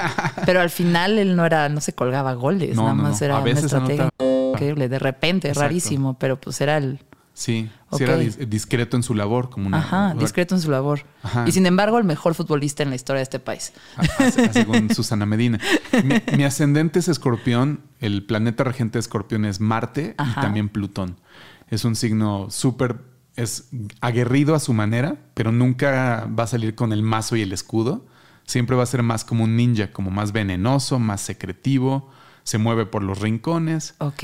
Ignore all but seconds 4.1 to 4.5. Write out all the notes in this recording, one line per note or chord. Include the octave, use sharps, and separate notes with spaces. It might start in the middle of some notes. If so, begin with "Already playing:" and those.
C3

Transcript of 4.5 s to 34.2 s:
increíble. De repente, Exacto. rarísimo, pero pues era el Sí, sí era dis- discreto en su labor, como una. ajá, discreto en su labor. Ajá. Y sin embargo, el mejor futbolista en la historia de este país. a- a- según Susana Medina. Mi, mi ascendente es escorpión, el planeta regente de escorpión es Marte Ajá. y también Plutón. Es un signo súper, es aguerrido a su manera, pero nunca va a salir con el mazo y el escudo. Siempre va a ser más como un ninja, como más venenoso, más secretivo, se mueve por los rincones. Ok.